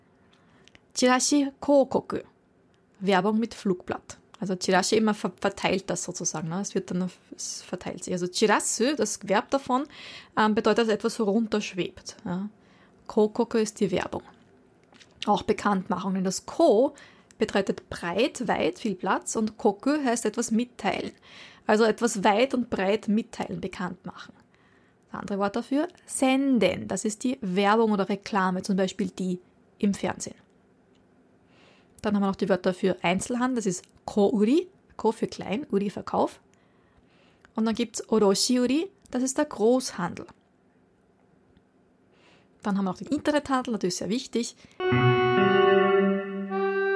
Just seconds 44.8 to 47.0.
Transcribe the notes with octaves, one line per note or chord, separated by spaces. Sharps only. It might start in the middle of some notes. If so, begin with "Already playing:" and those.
Already playing: F#4
B2
G3
G4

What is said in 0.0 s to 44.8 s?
Chirashi Kokoku. Werbung mit Flugblatt. Also Chirashi immer verteilt das sozusagen. Ne? Es wird dann es verteilt sich. Also Chirasu, das Verb davon, ähm, bedeutet, dass etwas runterschwebt. Ja? Kokoku ist die Werbung. Auch Bekanntmachung. Denn das Ko bedeutet breit, weit, viel Platz und Koku heißt etwas mitteilen. Also etwas weit und breit mitteilen, bekannt machen. Das andere Wort dafür, senden. Das ist die Werbung oder Reklame, zum Beispiel die im Fernsehen. Dann haben wir noch die Wörter für Einzelhandel, das ist Ko-Uri, Ko für klein, Uri Verkauf. Und dann gibt es Oroshi-Uri, das ist der Großhandel. Dann haben wir noch den Internethandel, natürlich sehr wichtig.